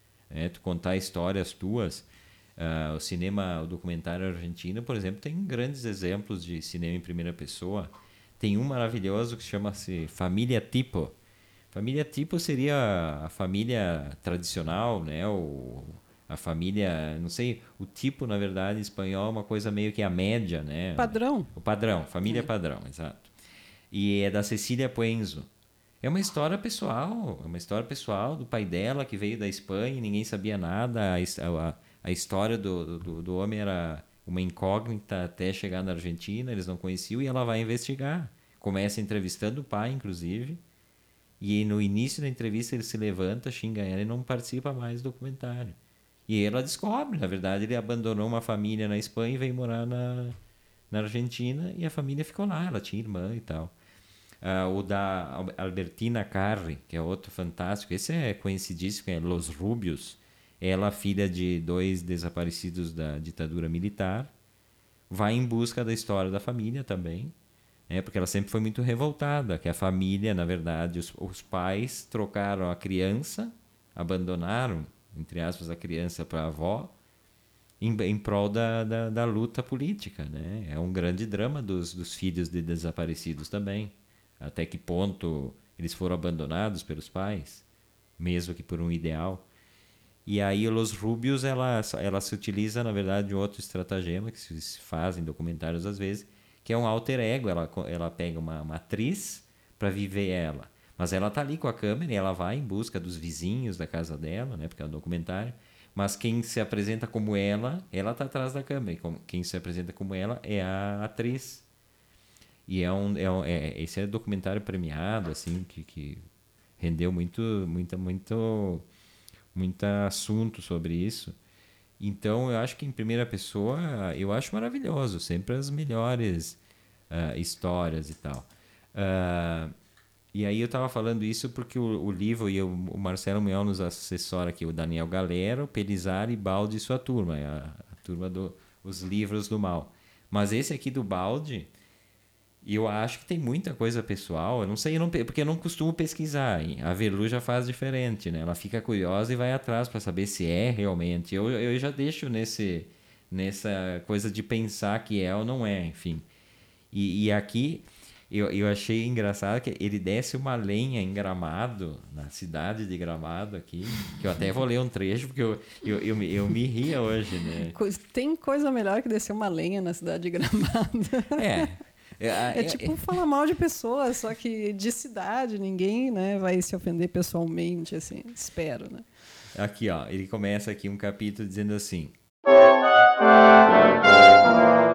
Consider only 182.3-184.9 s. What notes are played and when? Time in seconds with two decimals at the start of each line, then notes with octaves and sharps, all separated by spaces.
182.45 C4 E4 G4 A4 C#5
182.82 D#5 F#5
183.19 A3 C4 G4 C5 D5 F#5
183.65 F#1 G2 C3 A3
184.03 G2 G#3 C4 F5
184.43 A#2 E3 F3 A#3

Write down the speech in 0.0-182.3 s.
É, tu contar histórias tuas. Uh, o cinema, o documentário argentino, por exemplo, tem grandes exemplos de cinema em primeira pessoa. Tem um maravilhoso que chama-se Família Tipo. Família Tipo seria a família tradicional, né? O, a família, não sei, o tipo, na verdade, espanhol é uma coisa meio que a média, né? Padrão. O padrão, família é. padrão, exato e é da Cecília Puenzo. É uma história pessoal, é uma história pessoal do pai dela que veio da Espanha e ninguém sabia nada. A, a, a história do, do, do, homem era uma incógnita até chegar na Argentina, eles não conheciam e ela vai investigar. Começa entrevistando o pai, inclusive, e no início da entrevista ele se levanta, xinga ela e não participa mais do documentário. E ela descobre, na verdade, ele abandonou uma família na Espanha e veio morar na, na Argentina e a família ficou lá, ela tinha irmã e tal. Uh, o da Albertina Carri, que é outro fantástico. Esse é conhecidíssimo, é Los Rubios. Ela, filha de dois desaparecidos da ditadura militar, vai em busca da história da família também, né? porque ela sempre foi muito revoltada, que a família, na verdade, os, os pais trocaram a criança, abandonaram, entre aspas, a criança para a avó, em, em prol da, da, da, luta política. Né? É um grande drama dos, dos filhos de desaparecidos também até que ponto eles foram abandonados pelos pais, mesmo que por um ideal. E aí Los Rubios ela, ela se utiliza na verdade de outro estratagema que se faz em documentários às vezes, que é um alter ego. Ela, ela pega uma, uma atriz para viver ela, mas ela tá ali com a câmera e ela vai em busca dos vizinhos da casa dela, né, porque é um documentário. Mas quem se apresenta como ela, ela tá atrás da câmera. Quem se apresenta como ela é a atriz. E é um, é, um, é esse é documentário premiado, assim, que, que rendeu muito, muito, muito, muito assunto sobre isso. Então, eu acho que em primeira pessoa, eu acho maravilhoso, sempre as melhores uh, histórias e tal. Uh, e aí eu estava falando isso porque o, o livro, e eu, o Marcelo Munhol nos assessora aqui, o Daniel Galera, o Pelizar Balde e sua turma, é a, a turma dos do, livros do mal. Mas esse aqui do Balde, eu acho que tem muita coisa pessoal. Eu não sei, eu não, porque eu não costumo pesquisar. A Velu já faz diferente, né? Ela fica curiosa e vai atrás para saber se é realmente. Eu, eu já deixo nesse, nessa coisa de pensar que é ou não é, enfim. E, e aqui eu, eu achei engraçado que ele desce uma lenha em Gramado, na cidade de Gramado aqui, que eu até vou ler um trecho, porque eu, eu, eu, me, eu me ria hoje, né? Tem coisa melhor que descer uma lenha na cidade de Gramado. É. É, é, é tipo é, falar mal de pessoas, só que de cidade, ninguém né, vai se ofender pessoalmente, assim, espero, né? Aqui, ó, ele começa aqui um capítulo dizendo assim: